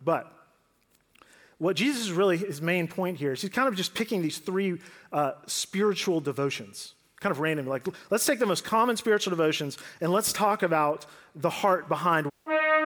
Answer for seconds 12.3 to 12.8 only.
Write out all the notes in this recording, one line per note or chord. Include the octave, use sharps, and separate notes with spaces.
D#4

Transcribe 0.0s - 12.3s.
But what Jesus is really, his main point here is he's kind of just picking these three uh, spiritual devotions, kind of random. Like, let's take the most common spiritual devotions and let's talk about the heart behind